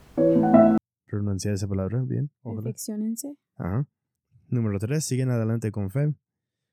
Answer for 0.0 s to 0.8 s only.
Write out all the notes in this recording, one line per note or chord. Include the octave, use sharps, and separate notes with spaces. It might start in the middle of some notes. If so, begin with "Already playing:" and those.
E3 C#5
A2
F#5
A2 E5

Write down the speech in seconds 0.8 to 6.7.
pronuncié esa palabra bien. Perfeccionense. Ajá. Número tres, siguen adelante con fe.